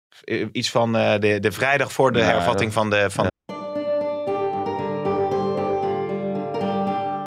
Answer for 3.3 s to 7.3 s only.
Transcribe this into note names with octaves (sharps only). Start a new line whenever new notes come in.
D4 D5
D4
D4
D3 G4
G2
A#4
D3
G2 G4
D3 C5
G2 G4
D3 F4
G3
D3
A#4
G3 G4
D3 G4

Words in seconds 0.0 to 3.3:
eh, iets van eh, de, de vrijdag voor de Ja, hervatting van, de, van ja.